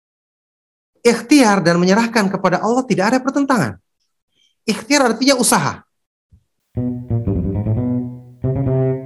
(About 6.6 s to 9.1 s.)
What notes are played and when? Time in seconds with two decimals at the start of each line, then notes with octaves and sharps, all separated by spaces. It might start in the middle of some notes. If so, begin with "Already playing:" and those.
6.77 B2
7.10 A#2
7.27 G2
7.35 F2
7.44 G2
7.55 G#2
7.66 A2
7.77 B2
8.44 C3
8.56 C#3
8.66 C3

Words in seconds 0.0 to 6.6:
ikhtiar dan menyerahkan kepada Allah tidak ada pertentangan. Ikhtiar artinya usaha.